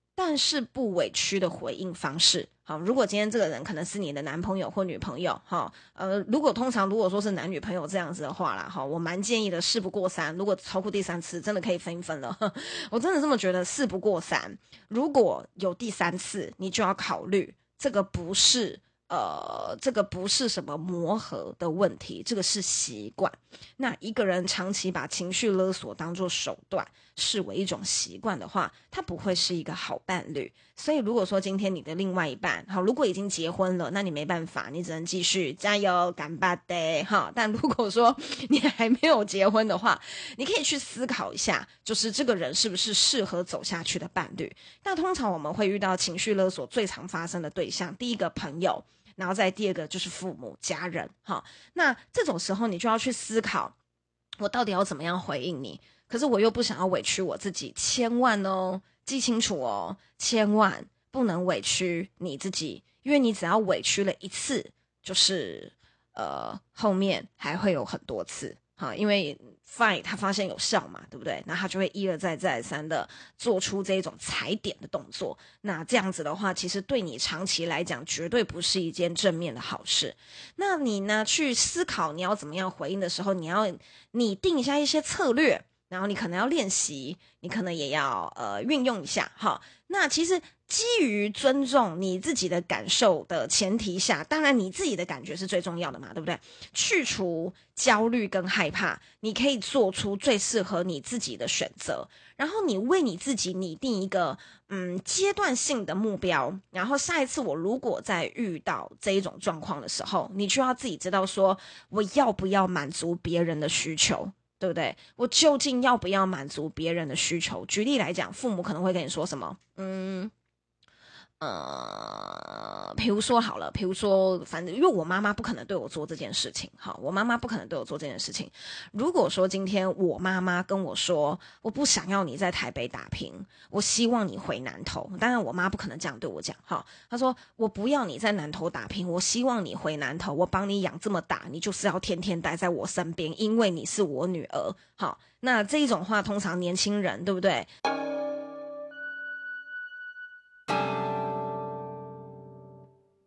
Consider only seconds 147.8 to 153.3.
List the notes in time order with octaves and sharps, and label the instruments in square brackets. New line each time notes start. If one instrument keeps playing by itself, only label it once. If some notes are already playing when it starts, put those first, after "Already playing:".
[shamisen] D#3 C#4 G#5 [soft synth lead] D5
[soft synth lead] F#6
[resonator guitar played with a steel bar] F#2 C3 G3 A3 D4 G#5